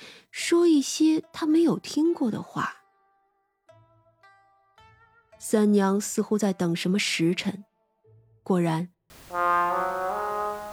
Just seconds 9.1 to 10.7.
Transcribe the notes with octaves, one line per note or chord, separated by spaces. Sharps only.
F3
F#3
G#3